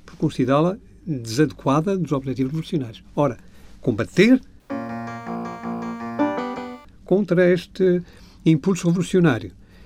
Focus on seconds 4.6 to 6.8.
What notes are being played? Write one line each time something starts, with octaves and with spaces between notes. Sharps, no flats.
A#2 C#4
A#2
A#3
A#1
A#3
A#1
A#3
A#2
G3 D4
B3 D4
B3 D4